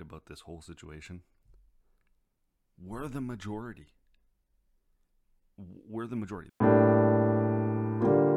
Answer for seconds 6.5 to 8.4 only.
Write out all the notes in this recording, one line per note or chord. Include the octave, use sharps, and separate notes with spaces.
A2 G3 A#3 D4
D3 G3 A#3 F4